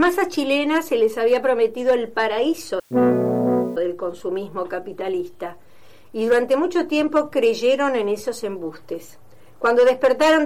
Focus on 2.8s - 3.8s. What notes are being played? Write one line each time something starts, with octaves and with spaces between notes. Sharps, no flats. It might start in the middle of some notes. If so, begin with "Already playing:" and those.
B2 F#3 A3 B3
B3